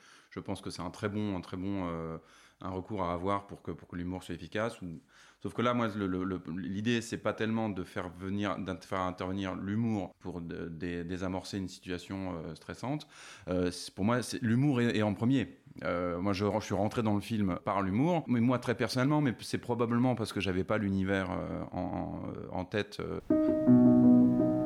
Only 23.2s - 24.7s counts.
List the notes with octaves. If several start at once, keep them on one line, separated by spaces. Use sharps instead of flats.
D#4
D#4
B2
D#4
B3
B3
D#4